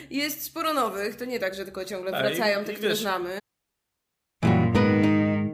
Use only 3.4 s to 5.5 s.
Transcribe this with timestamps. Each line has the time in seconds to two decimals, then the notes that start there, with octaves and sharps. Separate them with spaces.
4.43 F#2 A#2 E3 G3 F#4
4.75 G#2 D#3 B3 A#4 B4
5.03 D#4